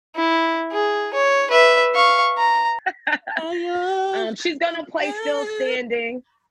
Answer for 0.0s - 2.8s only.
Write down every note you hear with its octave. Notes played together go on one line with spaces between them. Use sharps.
E4
G#4
C#5
B4 E5
F5 C#6
A#5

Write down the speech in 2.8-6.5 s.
um, she's gonna play "Still Standing."